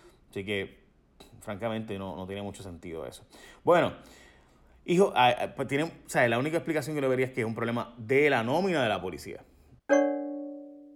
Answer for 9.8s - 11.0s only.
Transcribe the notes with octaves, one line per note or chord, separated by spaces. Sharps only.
D4 A#4 C#5 D5 F#5 C#6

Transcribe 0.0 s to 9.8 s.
Así que, francamente, no, no tiene mucho sentido eso. Bueno, Hijo, ah, ah, pues tiene, o sea, la única explicación que le vería es que es un problema de la nómina de la policía,